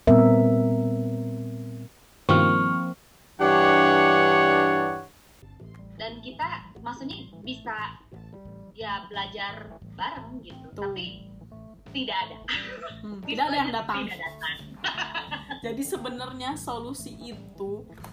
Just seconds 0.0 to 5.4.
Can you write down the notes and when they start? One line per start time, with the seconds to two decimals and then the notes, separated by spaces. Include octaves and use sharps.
0.07 A#2 G3 B3 C4 A#4 E5
2.29 G2 B2 D#3 F3 A#3 C4 C#6 F6
3.40 G2 E3 D4 G4 C#5 F#5